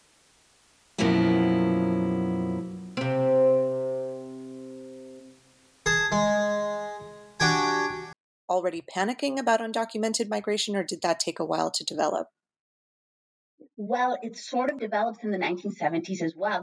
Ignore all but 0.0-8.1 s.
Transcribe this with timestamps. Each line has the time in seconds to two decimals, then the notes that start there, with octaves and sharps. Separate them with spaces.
0.98 F#2 B2 F3 F#3 A#3 E4
2.97 C3 C4
5.86 G#4 A5
6.12 G#3
7.40 D4 F#4 G4 G5 G#5